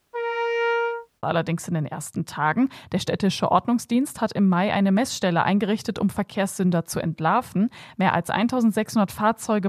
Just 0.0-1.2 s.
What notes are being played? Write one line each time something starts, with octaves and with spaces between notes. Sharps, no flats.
A#4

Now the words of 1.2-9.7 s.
allerdings in den ersten Tagen. Der städtische Ordnungsdienst hat im Mai eine Messstelle eingerichtet, um Verkehrssünder zu entlarven. Mehr als 1600 Fahrzeuge